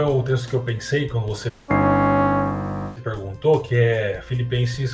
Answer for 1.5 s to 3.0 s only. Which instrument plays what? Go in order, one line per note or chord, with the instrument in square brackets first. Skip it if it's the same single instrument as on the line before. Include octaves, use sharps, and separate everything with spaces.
[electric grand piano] G1 D#4 C7 [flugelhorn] C#4